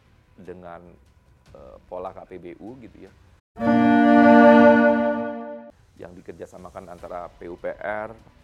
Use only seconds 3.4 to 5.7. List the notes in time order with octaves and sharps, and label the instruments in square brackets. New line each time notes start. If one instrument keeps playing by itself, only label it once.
[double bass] A#3 D4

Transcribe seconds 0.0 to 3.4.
dengan uh, pola KPBU gitu ya,